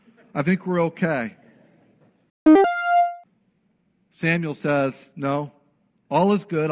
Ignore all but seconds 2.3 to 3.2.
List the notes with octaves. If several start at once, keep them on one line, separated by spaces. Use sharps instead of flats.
D#4
G4
F5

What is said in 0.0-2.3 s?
I think we're okay.